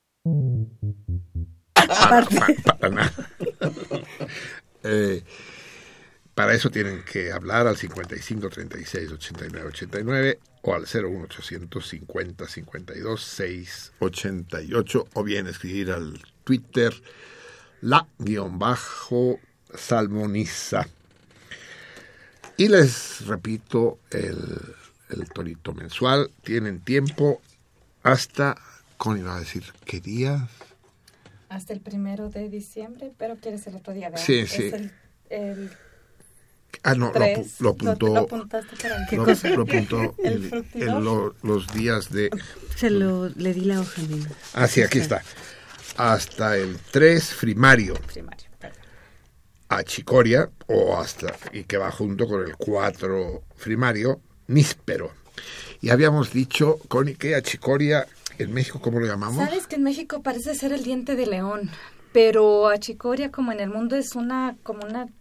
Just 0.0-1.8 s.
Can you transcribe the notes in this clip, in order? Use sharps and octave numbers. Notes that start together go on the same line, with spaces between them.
E3
D3
C3
B2
A2
G#2
F2
E2